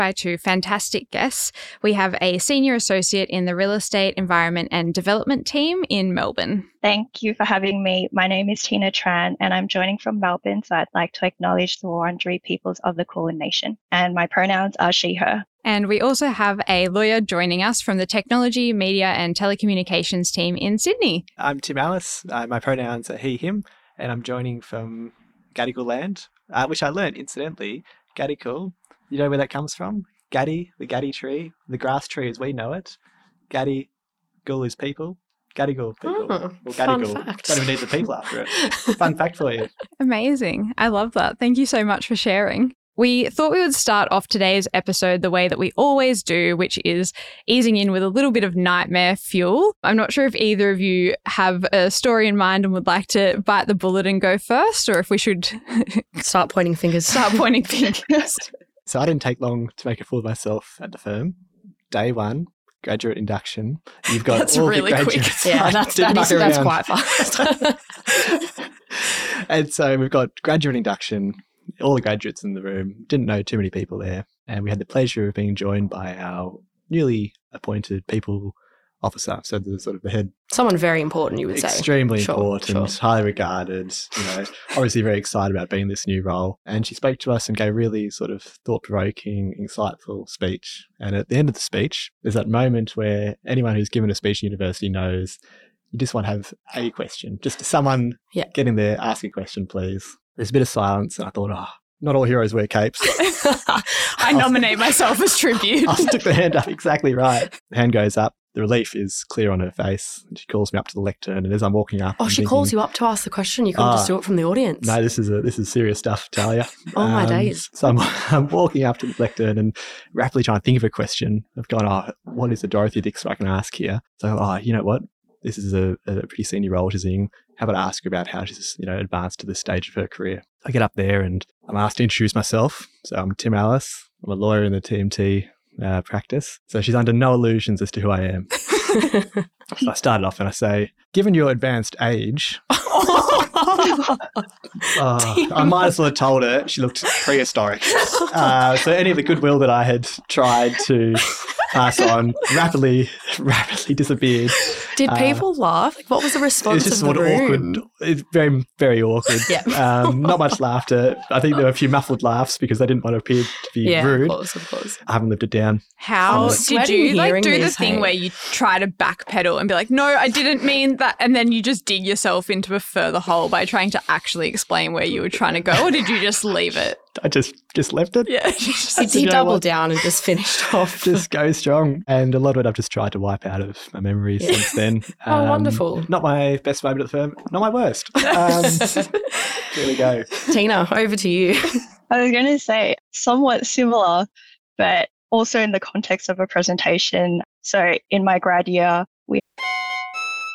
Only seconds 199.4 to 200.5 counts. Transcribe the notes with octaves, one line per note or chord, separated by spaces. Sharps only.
F#5 C6
E6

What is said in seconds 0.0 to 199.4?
by two fantastic guests. We have a senior associate in the real estate, environment, and development team in Melbourne. Thank you for having me. My name is Tina Tran, and I'm joining from Melbourne. So I'd like to acknowledge the Wurundjeri peoples of the Kulin Nation, and my pronouns are she, her. And we also have a lawyer joining us from the technology, media, and telecommunications team in Sydney. I'm Tim Alice. Uh, my pronouns are he, him, and I'm joining from Gadigal land, uh, which I learned incidentally. Gadigal, you know where that comes from? Gadi, the Gadi tree, the grass tree as we know it. Gadi, gul is people. Gadigal people. Oh, or Gadigal. Don't even need the people after it. fun fact for you. Amazing. I love that. Thank you so much for sharing. We thought we would start off today's episode the way that we always do, which is easing in with a little bit of nightmare fuel. I'm not sure if either of you have a story in mind and would like to bite the bullet and go first, or if we should start pointing fingers. Start pointing fingers. So I didn't take long to make a fool of myself at the firm. Day one, graduate induction. You've got that's all really the graduates. quick. Yeah, that's, that is, that's quite fast. and so we've got graduate induction all the graduates in the room, didn't know too many people there. And we had the pleasure of being joined by our newly appointed people officer. So the sort of the head. Someone very important, you would say. Extremely sure, important, sure. highly regarded, you know, obviously very excited about being this new role. And she spoke to us and gave really sort of thought provoking, insightful speech. And at the end of the speech, there's that moment where anyone who's given a speech in university knows you just want to have a question, just someone yeah. getting there, ask a question, please. There's a bit of silence, and I thought, oh, not all heroes wear capes. I nominate myself as tribute. I took the hand up exactly right. The hand goes up. The relief is clear on her face. She calls me up to the lectern, and as I'm walking up, oh, I'm she thinking, calls you up to ask the question. You couldn't uh, just do it from the audience. No, this is a, this is serious stuff, Tahlia. oh um, my days! So I'm, I'm walking up to the lectern and rapidly trying to think of a question. I've gone, oh, what is the Dorothy Dix I can ask here? So, oh, you know what? This is a, a pretty senior role she's in. How about I ask her about how she's, you know, advanced to this stage of her career? I get up there and I'm asked to introduce myself. So I'm Tim Alice. I'm a lawyer in the TMT uh, practice. So she's under no illusions as to who I am. so I started off and I say, given your advanced age, uh, I might as well have told her she looked prehistoric. Uh, so any of the goodwill that I had tried to pass on rapidly, rapidly disappeared. Did people uh, laugh? Like, what was the response? It's just of awkward. It's very, very awkward. Yeah. Um, not much laughter. I think there were a few muffled laughs because they didn't want to appear to be yeah, rude. Of course, of course. I haven't lived it down. How did you like do the thing hey? where you try to backpedal and be like, "No, I didn't mean that," and then you just dig yourself into a further hole by trying to actually explain where you were trying to go, or did you just leave it? I just just left it. Yeah, did he double down and just finished off? just go strong, and a lot of it I've just tried to wipe out of my memory since then. oh, um, wonderful! Not my best moment at the firm, not my worst. Um, here we go. Tina, over to you. I was going to say somewhat similar, but also in the context of a presentation. So in my grad year, we